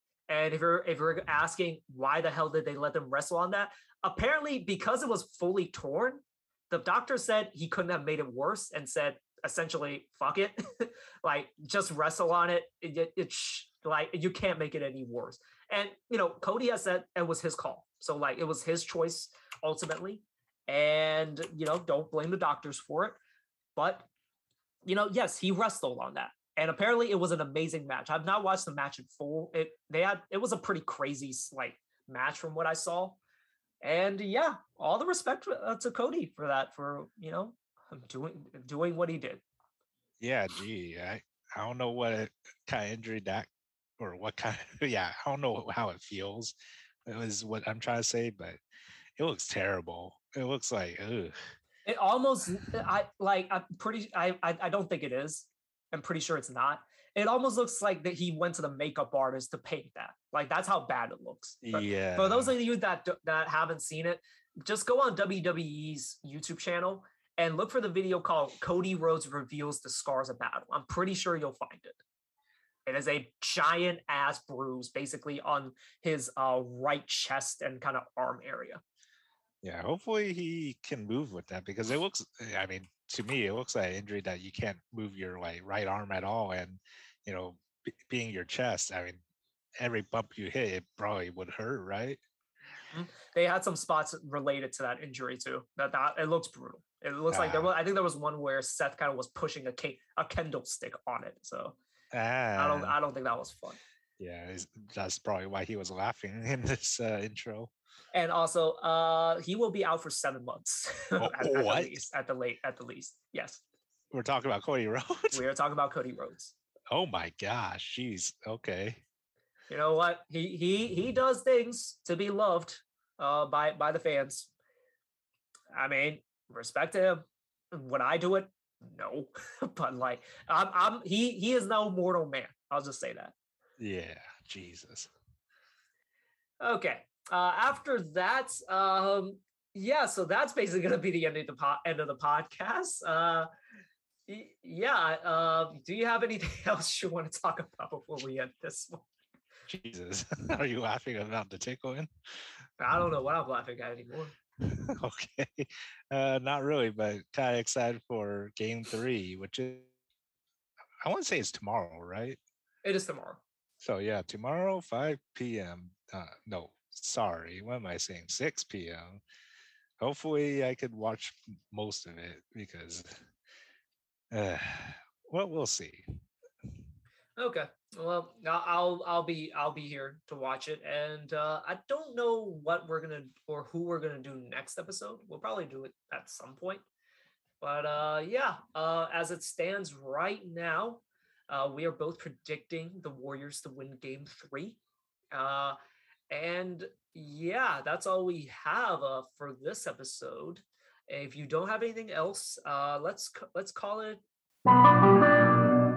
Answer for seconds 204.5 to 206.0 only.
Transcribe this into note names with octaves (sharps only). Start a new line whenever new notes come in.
B1 B3 B4
D4 D5
A#2
G3 G4
A#2
D4 D5
B1
B2